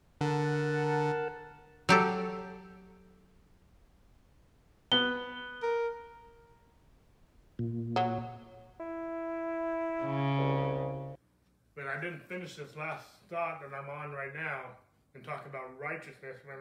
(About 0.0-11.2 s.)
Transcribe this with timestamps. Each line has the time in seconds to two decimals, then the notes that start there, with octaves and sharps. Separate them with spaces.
0.21 D3 A#4 F#5 A5
1.89 F#3 G4 A4
4.92 B3 G7
5.63 A#4
7.59 A#2
7.96 F#3
8.80 E4
10.04 C#3
10.38 C2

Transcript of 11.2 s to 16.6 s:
But I didn't finish this last thought that I'm on right now and talk about righteousness, man.